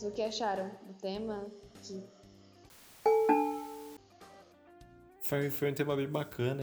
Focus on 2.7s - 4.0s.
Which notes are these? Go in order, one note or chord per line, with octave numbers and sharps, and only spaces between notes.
A4 G#5
D4 A5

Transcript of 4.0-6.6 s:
Foi, foi um tema bem bacana,